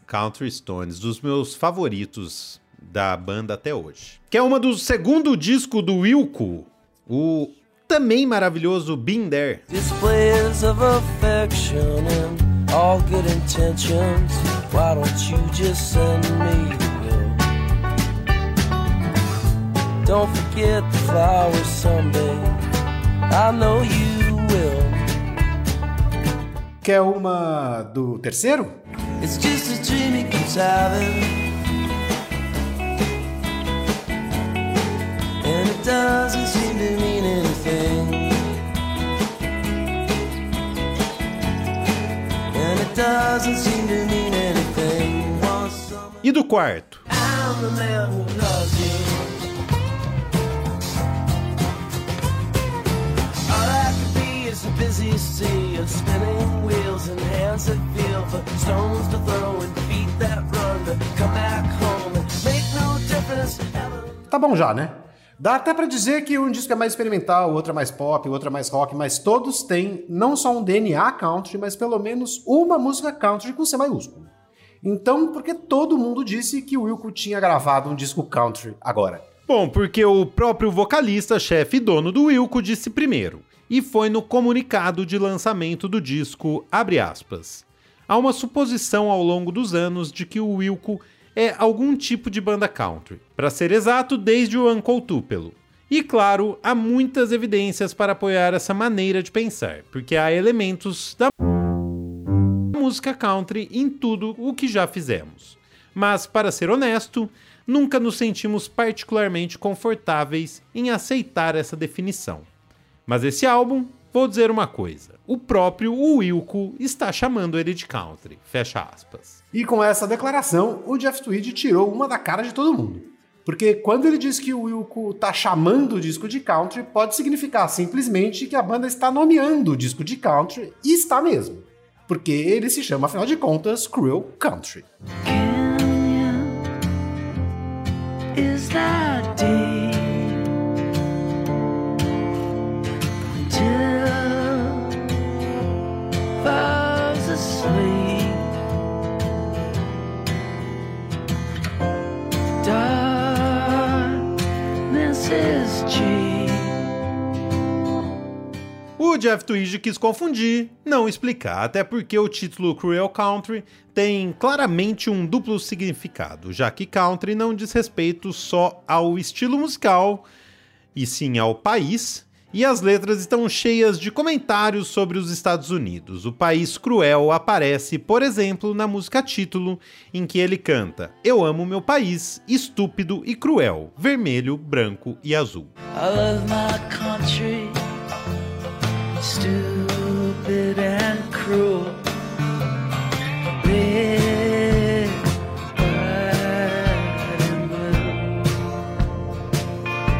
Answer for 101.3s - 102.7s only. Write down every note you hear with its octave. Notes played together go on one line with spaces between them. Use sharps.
F2
G2